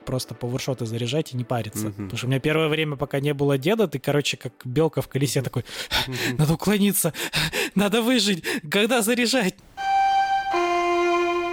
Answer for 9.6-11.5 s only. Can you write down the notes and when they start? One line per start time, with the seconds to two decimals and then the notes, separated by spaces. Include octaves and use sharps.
9.79 G5
10.52 F4